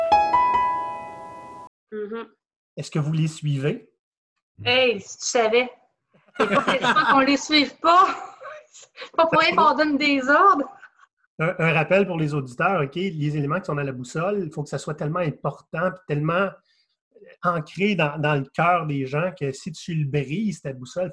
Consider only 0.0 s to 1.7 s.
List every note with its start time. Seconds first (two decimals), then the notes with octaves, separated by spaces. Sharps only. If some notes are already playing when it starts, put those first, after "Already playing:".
Already playing: E5
0.12 G#5
0.33 B5
0.54 B5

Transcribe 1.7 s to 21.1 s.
Mhm. Est-ce que vous les suivez? Hey, si tu savais. C'est pas question qu'on les suive pas. C'est pas pour rien qu'on donne des ordres. Un, un rappel pour les auditeurs, OK? Les éléments qui sont dans la boussole, il faut que ça soit tellement important puis tellement ancré dans, dans le cœur des gens que si tu le brises, ta boussole, il